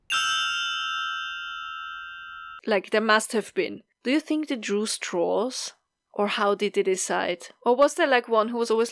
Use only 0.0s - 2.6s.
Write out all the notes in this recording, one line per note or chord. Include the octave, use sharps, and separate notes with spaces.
E6 F6 G6 E7 F7